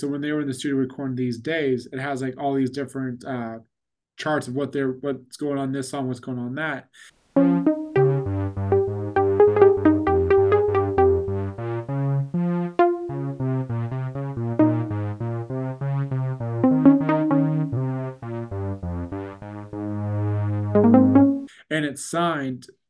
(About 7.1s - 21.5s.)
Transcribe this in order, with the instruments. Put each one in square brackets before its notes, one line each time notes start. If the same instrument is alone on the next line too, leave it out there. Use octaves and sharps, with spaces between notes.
[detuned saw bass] F3 [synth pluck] C#4
[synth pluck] D#4
[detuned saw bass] C#3 [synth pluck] G4
[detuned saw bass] G2
G2
[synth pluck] G4
[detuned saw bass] G#2
[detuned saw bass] G2 [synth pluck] G4
[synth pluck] G#4
[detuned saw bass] G#2
[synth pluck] G#4
G4
[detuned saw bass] G2
[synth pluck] D#4
[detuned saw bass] F2 [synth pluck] G4
[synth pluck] G4
[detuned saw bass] G2
[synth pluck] G#4
[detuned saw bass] G2
[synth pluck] G4
[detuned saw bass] F2 [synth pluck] G4
[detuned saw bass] G2
A#2
C#3
F3
[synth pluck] F4
[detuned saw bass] C#3
C3
A#2
C3
C#3
A#2
[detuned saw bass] A#2 [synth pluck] D#4
[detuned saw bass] G#2
A#2
C3
C#3
C3
A#2
[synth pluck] C4
[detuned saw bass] D#3
[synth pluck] C#4
[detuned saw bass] D#3
[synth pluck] D#4
[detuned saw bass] D#3 [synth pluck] C#4
[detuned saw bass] A#2
C3
A#2
G2
F2
G2
G#2
G#2
[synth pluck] G#3
A#3
C4
C#4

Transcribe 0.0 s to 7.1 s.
So when they were in the studio recording these days, it has like all these different uh charts of what they're what's going on this song, what's going on that,